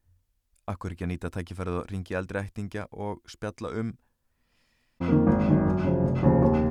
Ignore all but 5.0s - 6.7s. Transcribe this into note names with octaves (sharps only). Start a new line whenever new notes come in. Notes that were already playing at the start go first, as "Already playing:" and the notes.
Already playing: F2
D#3 A#3
G#1
F#2 D#3
F#2
C#3 F3
F1
D#2 C#3 F3
D#2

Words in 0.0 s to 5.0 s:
akkur ekki að nýta tækifærið og ringi eldri ættingja og spjalla um